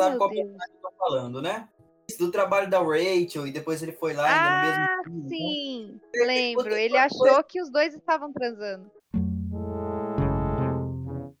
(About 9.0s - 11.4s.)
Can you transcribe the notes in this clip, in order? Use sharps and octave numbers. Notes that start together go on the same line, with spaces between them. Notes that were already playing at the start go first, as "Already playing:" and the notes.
F2 F#3 A3
A2 G#3 A4
G#1 F#2 C#3
F2 C3
E2 C#3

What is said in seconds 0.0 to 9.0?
sabe qual personagem eu tô falando, né? Do trabalho da Rachel, e depois ele foi lá Ah, mesmo. sim, Ele lembro. Ele achou que os dois estavam transando.